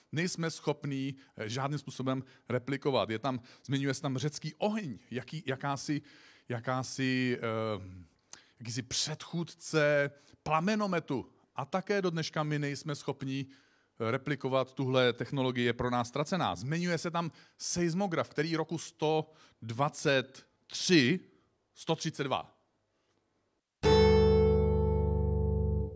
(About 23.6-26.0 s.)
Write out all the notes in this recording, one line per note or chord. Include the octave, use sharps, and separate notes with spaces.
D2 G2 A4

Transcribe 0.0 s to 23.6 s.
nejsme schopní eh, žádným způsobem replikovat. Je tam, zmiňuje se tam řecký oheň, jaký, jakási, jakási uh, jakýsi předchůdce plamenometu. A také do dneška my nejsme schopni replikovat tuhle technologii, je pro nás ztracená. Zmiňuje se tam seismograf, který roku 123, 132